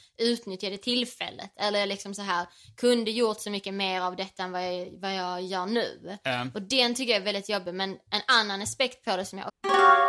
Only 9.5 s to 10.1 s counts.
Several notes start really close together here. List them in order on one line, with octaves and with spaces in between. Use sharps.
G4 C#5 F#4 F5